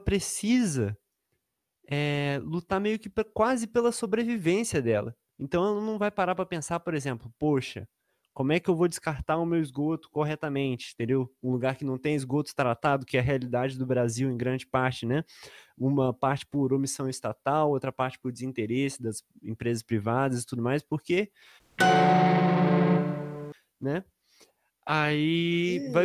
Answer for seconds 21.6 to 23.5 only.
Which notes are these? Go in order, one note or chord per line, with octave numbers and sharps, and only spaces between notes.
D3 F3 F#3 F#5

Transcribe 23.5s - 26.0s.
né? Aí e, vai